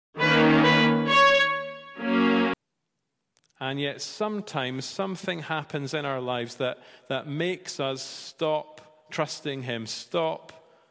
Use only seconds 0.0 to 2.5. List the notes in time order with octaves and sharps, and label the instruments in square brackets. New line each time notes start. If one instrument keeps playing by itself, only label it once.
[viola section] D#3 A#3 C#4 B4
B4
C#5
F#3 A#3 C#4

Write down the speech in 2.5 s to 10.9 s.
And yet, sometimes something happens in our lives that, that makes us stop trusting Him, stop